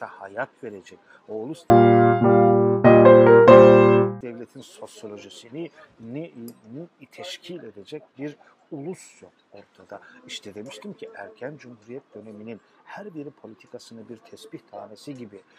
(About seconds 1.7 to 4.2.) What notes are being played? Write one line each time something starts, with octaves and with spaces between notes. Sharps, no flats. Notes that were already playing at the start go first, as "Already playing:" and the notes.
Already playing: A#2 G3 F5
A#2 G3
A#2 G3 D#5
C5
A#4
A#2 G3 C5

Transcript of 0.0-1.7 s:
hayat verecek, o ulus